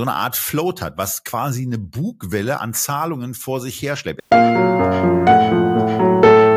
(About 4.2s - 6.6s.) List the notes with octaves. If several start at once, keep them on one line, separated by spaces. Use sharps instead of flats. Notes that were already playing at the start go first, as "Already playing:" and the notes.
A#2 F5
F#3
F#2
F3
A2 F#5
F3
A2
F#3
A2 A4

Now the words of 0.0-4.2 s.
eine Art Float hat, was quasi eine Bugwelle an Zahlungen vor sich herschleppt.